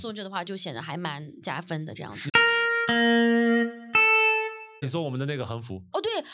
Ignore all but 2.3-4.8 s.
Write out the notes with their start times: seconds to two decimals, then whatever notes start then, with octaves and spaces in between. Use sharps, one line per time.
2.35 A#4
2.89 A#3
3.95 A4